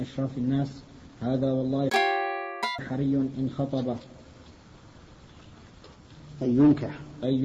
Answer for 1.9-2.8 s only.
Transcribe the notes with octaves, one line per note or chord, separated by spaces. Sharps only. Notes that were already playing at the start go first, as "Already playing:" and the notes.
F4 G4 C#5
F5 B5